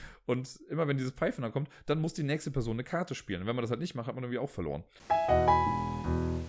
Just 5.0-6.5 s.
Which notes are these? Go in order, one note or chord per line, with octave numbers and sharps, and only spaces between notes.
E5 G#5
E2 B2 D#5 F#5
G#5 B5
E1
E2 B2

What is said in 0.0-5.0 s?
und immer wenn dieses Pfeifen dann kommt, dann muss die nächste Person eine Karte spielen. Und wenn man das halt nicht macht, hat man irgendwie auch verloren.